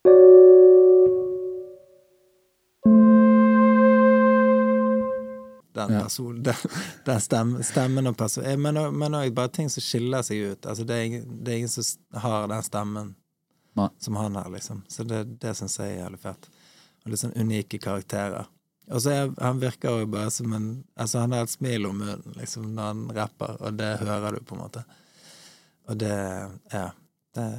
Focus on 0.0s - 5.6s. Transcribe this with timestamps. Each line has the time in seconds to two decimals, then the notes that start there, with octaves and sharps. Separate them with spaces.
0.05 F#4 C#5 D5
2.86 A3 C5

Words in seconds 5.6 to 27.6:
Den, person, den, den stemmen, stemmen og person... eh, Men òg bare ting som skiller seg ut. Altså, det, er det er ingen som har den stemmen Nei. som han har, liksom. Så det, det syns jeg er jævlig fett. Og litt sånn unike karakterer. Og så er, han virker jo bare som en Altså, han har et smil om munnen, liksom, når han rapper, og det hører du, på en måte. Og det Ja. Det,